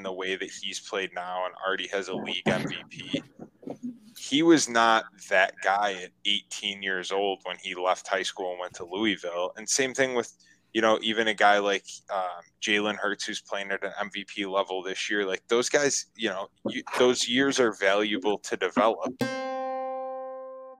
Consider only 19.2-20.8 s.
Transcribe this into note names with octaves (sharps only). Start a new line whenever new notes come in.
C4